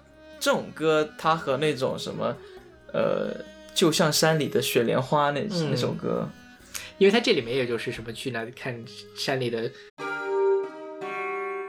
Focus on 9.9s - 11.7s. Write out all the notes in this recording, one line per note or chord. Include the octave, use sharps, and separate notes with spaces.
D4 G4 A#4
D#4
G3 F#4